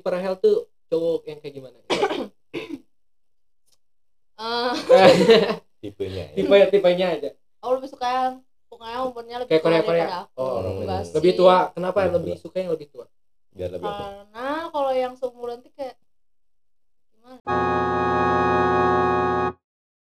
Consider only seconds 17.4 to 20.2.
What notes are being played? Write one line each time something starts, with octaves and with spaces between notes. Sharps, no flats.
F2 B2 F#4 G#5 D#6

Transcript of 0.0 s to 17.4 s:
Rahel tuh cowok yang kayak gimana? Eh, Tipenya. ya. Tipe tipenya aja. aku lebih suka yang pokoknya umurnya lebih Kayak Korea Korea. Oh, lebih- tua. Kenapa Lebih lebih suka yang lebih tua? Biar lebih karena kalau yang seumuran tuh kayak gimana